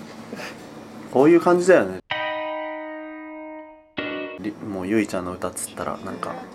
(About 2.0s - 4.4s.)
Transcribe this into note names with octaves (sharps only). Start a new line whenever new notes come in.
D#4 D#5 F#5 G5 B5
D4 F#4 A#4 B4 D#5